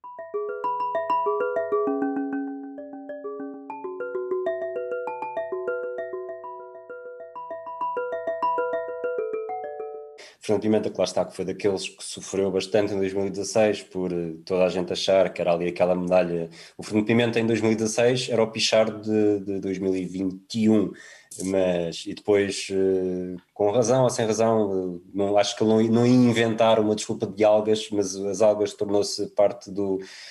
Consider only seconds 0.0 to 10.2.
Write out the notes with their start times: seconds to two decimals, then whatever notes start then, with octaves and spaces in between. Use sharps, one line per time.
0.04 B5
0.19 E5
0.34 G#4
0.49 B4
0.64 B5
0.80 B5
0.95 E5
1.10 B5
1.26 G#4
1.40 B4
1.56 E5
1.72 G#4
1.87 C#4
2.02 C#4
2.16 C#4
2.33 C#4
2.47 C#4
2.63 C#4
2.78 D5
2.93 C#4
3.09 D5
3.24 G#4
3.40 C#4
3.54 C#4
3.70 A5
3.84 F#4
4.00 B4
4.15 F#4
4.31 F#4
4.46 E5
4.62 E5
4.76 B4
4.91 B4
5.07 A5
5.22 A5
5.37 E5
5.52 F#4
5.68 B4
5.83 B4
5.98 E5
6.13 F#4
6.29 E5
6.44 B5
6.60 B4
6.75 E5
6.90 B4
7.05 B4
7.20 E5
7.36 B5
7.51 E5
7.66 B5
7.81 B5
7.97 B4
8.12 E5
8.27 E5
8.42 B5
8.58 B4
8.73 E5
8.88 B4
9.04 B4
9.18 A4
9.33 A4
9.49 F#5
9.64 D5
9.80 A4
9.94 A4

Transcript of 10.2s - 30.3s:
Fernando Pimenta, que lá está, que foi daqueles que sofreu bastante em 2016 por eh, toda a gente achar que era ali aquela medalha. O Fernando Pimenta em 2016 era o Pichard de, de 2021, mas e depois, eh, com razão ou sem razão, eh, não, acho que não, não ia inventar uma desculpa de algas, mas as algas tornou-se parte do,